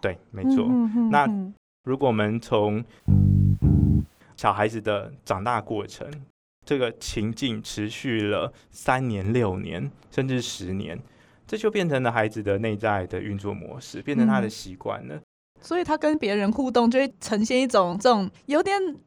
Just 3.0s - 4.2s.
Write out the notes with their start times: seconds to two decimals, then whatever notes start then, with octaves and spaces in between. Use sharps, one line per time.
3.08 G1 G2
3.62 F1 D2 G2